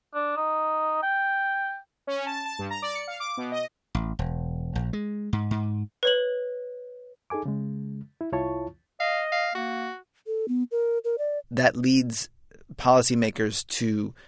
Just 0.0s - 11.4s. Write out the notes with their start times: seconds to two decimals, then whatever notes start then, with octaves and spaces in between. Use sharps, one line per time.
0.14 D4
0.37 D#4
1.03 G5
2.07 C#4
2.26 A5
2.45 A5
2.59 G2
2.70 A#5
2.82 D5
2.95 C#7
3.08 F5
3.20 D6
3.37 B2
3.52 D#5
3.95 A1
4.19 E1
4.75 A#1
4.93 G#3
5.33 G#2
5.51 G#2
6.03 B4 C#5 F#7
7.30 D#4 G#4 A4 G#5 D6
7.46 C#3 G#3
8.21 E4
8.32 C2 E4 F4 C#5 A5 C#6
9.00 D#5 F5
9.32 F5
9.55 A#3 F#4
10.27 A4
10.48 B3
10.71 A#4
11.04 A#4
11.18 D5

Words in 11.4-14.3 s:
that leads policymakers to